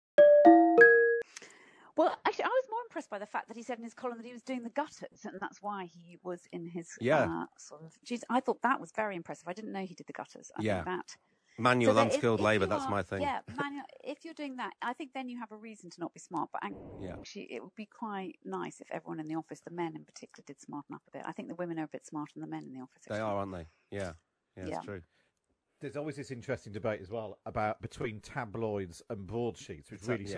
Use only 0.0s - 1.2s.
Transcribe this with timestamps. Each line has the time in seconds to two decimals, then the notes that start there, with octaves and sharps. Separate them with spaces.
0.18 D5
0.45 E4 F5
0.78 A#4 G#6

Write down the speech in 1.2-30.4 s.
Well, actually, I was more impressed by the fact that he said in his column that he was doing the gutters, and that's why he was in his Yeah. uh, sort of. Geez, I thought that was very impressive. I didn't know he did the gutters. I Yeah. think that Manual, So unskilled labour. That's my thing. Yeah, manual. If you're doing that, I think then you have a reason to not be smart. But Yeah. actually, it would be quite nice if everyone in the office, the men in particular, did smarten up a bit. I think the women are a bit smarter than the men in the office. They are, aren't they? Yeah. Yeah, Yeah. it's true. There's always this interesting debate as well about between tabloids and broadsheets, which really Yeah.